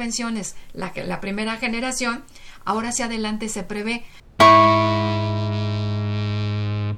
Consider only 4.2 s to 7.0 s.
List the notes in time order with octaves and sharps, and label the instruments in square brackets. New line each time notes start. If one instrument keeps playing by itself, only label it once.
[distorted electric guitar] G#2 [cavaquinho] E4 C#6